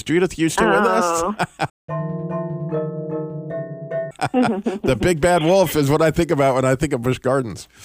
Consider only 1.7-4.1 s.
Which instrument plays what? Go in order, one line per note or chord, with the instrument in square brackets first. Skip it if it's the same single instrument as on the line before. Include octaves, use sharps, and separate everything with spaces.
[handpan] D#3 [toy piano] C5 E5 A5 C6
[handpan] F3
F3
E3
[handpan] F3 [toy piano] C5 E5 A5 C6
[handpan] D3
D#3
[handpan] E3 [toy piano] D#4 G4 A#4 D#5
[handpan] E3 [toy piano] D#4 G4 A#4 D#5
[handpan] D3
[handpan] C#3 [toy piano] G4 C5 E5
[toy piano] G4 C5 E5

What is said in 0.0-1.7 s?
Judith, you still with Oh. us?